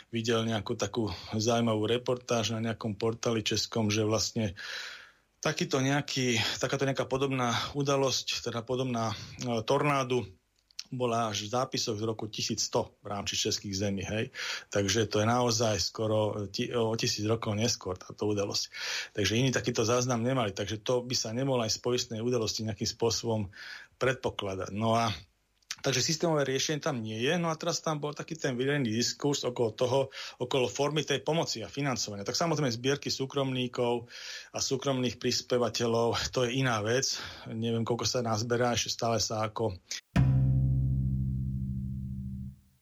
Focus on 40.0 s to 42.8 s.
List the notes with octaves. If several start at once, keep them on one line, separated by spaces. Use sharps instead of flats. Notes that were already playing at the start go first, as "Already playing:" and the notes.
D#1 C2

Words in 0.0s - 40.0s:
videl nejakú takú zaujímavú reportáž na nejakom portáli českom, že vlastne takýto nejaký, takáto nejaká podobná udalosť, teda podobná e, tornádu, bola až v zápisoch z roku 1100 v rámci českých zemí. Hej. Takže to je naozaj skoro o tisíc rokov neskôr táto udalosť. Takže iní takýto záznam nemali. Takže to by sa nemohlo aj z poistnej udalosti nejakým spôsobom predpokladať. No a Takže systémové riešenie tam nie je. No a teraz tam bol taký ten verejný diskurs okolo toho, okolo formy tej pomoci a financovania. Tak samozrejme zbierky súkromníkov a súkromných prispievateľov, to je iná vec. Neviem, koľko sa nás berá, ešte stále sa ako